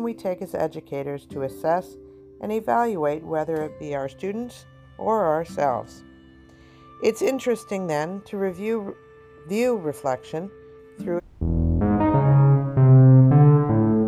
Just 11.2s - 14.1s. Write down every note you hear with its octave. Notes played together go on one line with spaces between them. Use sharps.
E1
G#2
D#4
C#3
C3
D3
A2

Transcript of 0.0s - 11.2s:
we take as educators to assess and evaluate whether it be our students or ourselves. It's interesting then to review view reflection through